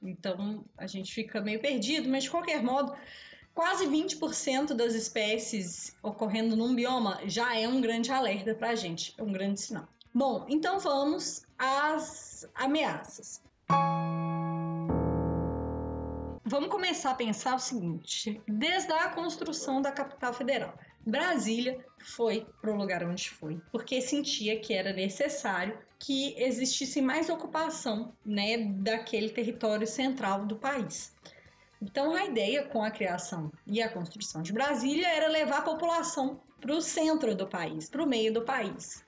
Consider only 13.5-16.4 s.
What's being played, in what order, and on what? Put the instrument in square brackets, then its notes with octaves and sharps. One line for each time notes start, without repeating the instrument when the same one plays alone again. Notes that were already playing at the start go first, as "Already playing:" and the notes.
[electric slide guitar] E3 C#5 [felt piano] G#5 C#6
[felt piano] D#1